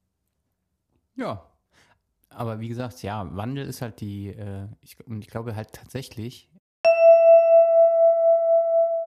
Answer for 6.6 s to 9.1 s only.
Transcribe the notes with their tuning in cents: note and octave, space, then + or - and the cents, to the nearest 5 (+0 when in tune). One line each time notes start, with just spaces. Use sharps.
E5 +15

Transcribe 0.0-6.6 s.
Ja. Aber wie gesagt, ja, Wandel ist halt die, äh, ich, und ich glaube halt tatsächlich,